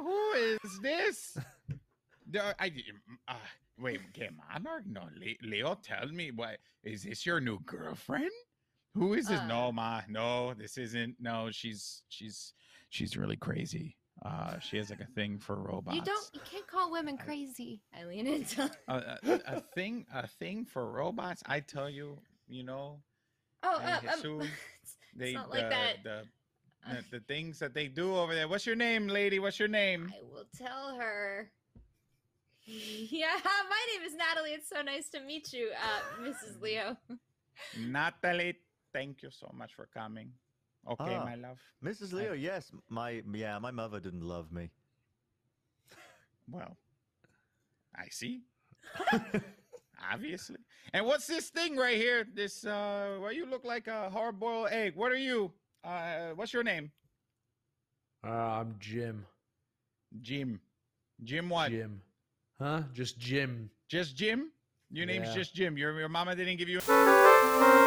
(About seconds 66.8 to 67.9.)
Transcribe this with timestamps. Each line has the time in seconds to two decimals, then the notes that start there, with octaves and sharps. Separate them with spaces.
66.88 C#4 A4 B4
67.06 G4 B4 C#5
67.24 A4 C5 D5
67.43 C4
67.60 C#4 A#4 C5